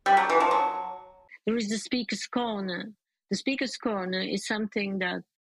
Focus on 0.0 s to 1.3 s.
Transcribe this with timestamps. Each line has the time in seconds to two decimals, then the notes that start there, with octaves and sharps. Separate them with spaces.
0.06 G3
0.17 F#3
0.30 E3
0.40 F3
0.51 F#3